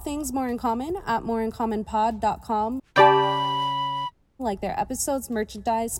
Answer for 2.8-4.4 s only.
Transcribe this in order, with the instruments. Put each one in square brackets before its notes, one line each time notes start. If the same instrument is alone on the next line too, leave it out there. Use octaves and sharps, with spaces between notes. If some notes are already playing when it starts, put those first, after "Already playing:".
[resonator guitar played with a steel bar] C#3 A5 [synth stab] G4 D5 G5 [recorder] B5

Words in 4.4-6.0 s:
like their episodes, merchandise,